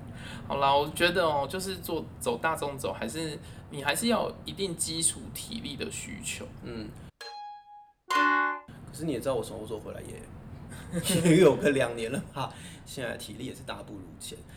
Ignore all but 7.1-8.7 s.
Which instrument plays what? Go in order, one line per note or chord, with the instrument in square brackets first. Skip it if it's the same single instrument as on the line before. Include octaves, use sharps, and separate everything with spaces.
[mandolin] G#5
[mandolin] D4 G#5 C6 [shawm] F#4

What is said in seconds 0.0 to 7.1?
好啦，我觉得哦、喔，就是做走大众走，还是你还是要有一定基础体力的需求。嗯，